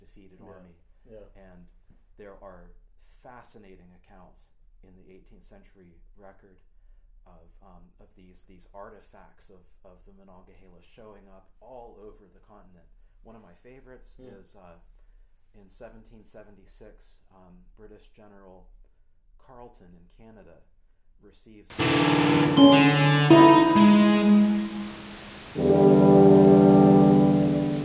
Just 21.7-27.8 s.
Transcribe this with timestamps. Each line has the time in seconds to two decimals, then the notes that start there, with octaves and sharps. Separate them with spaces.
21.80 D3 E3
22.58 C#4 C6
22.73 D3
23.30 D#4 E4
23.76 G#3
25.57 E2 D3 G3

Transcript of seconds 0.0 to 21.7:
defeated Yeah. army, yeah. and there are fascinating accounts in the 18th century record of um, of these these artifacts of, of the Monongahela showing up all over the continent. One of my favorites Hmm. is uh, in 1776, um, British General Carleton in Canada receives